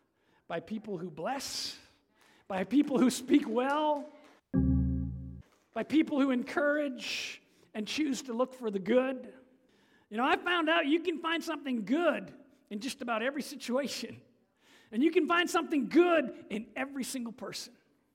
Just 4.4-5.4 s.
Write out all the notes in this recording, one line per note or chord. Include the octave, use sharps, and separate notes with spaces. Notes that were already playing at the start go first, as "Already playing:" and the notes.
D2 C3 F#3 C4